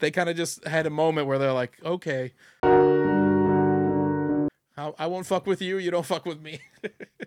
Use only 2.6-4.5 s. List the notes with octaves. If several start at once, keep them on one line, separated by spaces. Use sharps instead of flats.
D3 F#4 A#4
G2
D3
D3
D3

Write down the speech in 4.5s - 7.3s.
I, I won't fuck with you. You don't fuck with me.